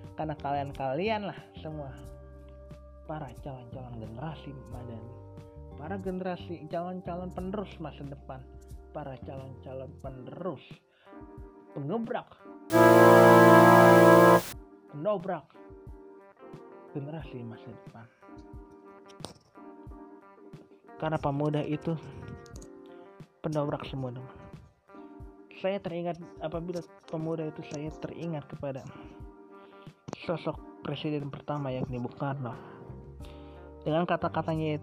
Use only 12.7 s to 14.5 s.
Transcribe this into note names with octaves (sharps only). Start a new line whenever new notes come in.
A#2 F3 E4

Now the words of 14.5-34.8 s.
pendobrak generasi masa depan. Karena pemuda itu pendobrak semua teman. Saya teringat apabila pemuda itu saya teringat kepada sosok presiden pertama yakni Bung Karno dengan kata-katanya